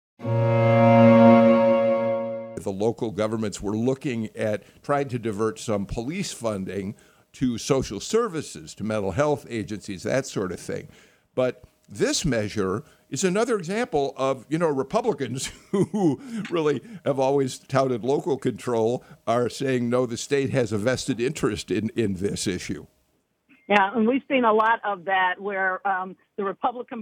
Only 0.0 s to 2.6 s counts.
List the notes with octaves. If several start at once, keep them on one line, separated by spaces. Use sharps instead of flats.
A#2 A#3 C#5